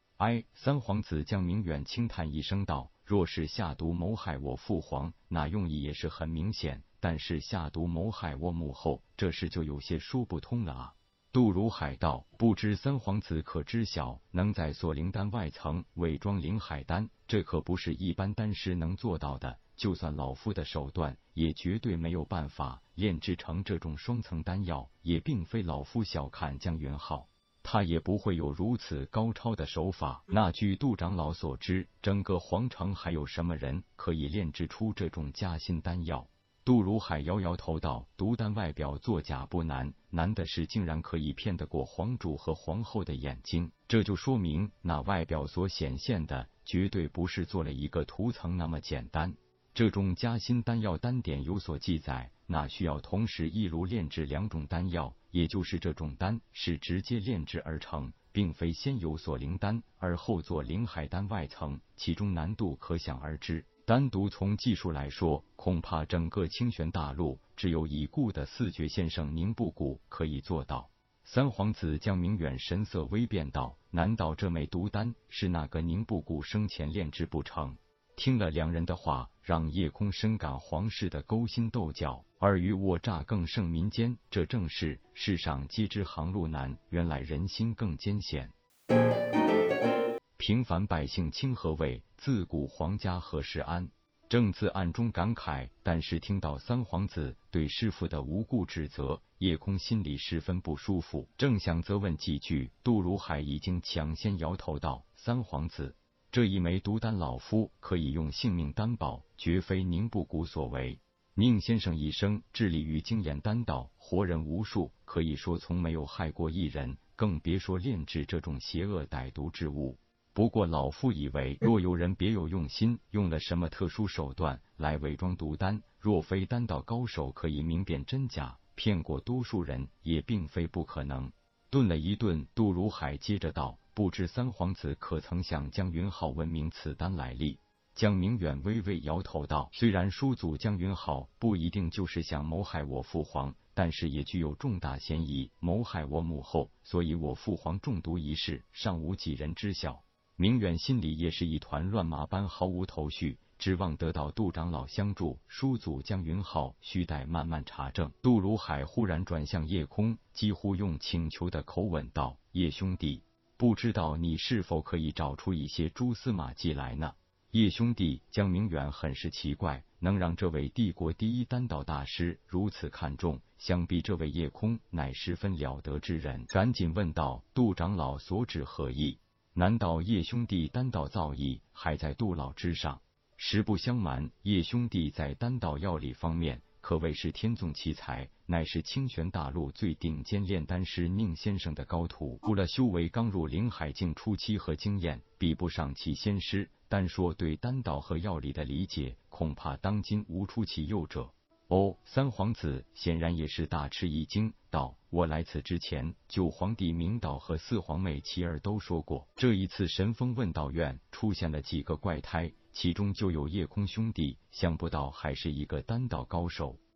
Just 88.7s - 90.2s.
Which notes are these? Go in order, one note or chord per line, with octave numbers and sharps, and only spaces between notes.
D#2 A#2 F3 C4 G#4 G5
D5
F#2 G3 A3 D#4 G5
G2 F3 G4 A4 E5
C#5 F#5
C4 F4 A#4 D5 G5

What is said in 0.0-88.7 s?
哎，三皇子江明远轻叹一声道。若是下毒谋害我父皇，那用意也是很明显；但是下毒谋害我母后，这事就有些说不通了啊！杜如海道，不知三皇子可知晓，能在锁灵丹外层伪装灵海丹，这可不是一般丹师能做到的。就算老夫的手段，也绝对没有办法炼制成这种双层丹药。也并非老夫小看江云浩。他也不会有如此高超的手法。那据杜长老所知，整个皇城还有什么人可以炼制出这种加心丹药？杜如海摇摇头道：“毒丹外表作假不难，难的是竟然可以骗得过皇主和皇后的眼睛。这就说明那外表所显现的绝对不是做了一个涂层那么简单。这种加心丹药单点有所记载，那需要同时一炉炼制两种丹药。”也就是这种丹是直接炼制而成，并非先有锁灵丹而后做灵海丹外层，其中难度可想而知。单独从技术来说，恐怕整个清玄大陆只有已故的四绝先生宁布谷可以做到。三皇子江明远神色微变道：“难道这枚毒丹是那个宁布谷生前炼制不成？”听了两人的话，让叶空深感皇室的勾心斗角，尔虞我诈更胜民间。这正是世上皆知航路难，原来人心更艰险。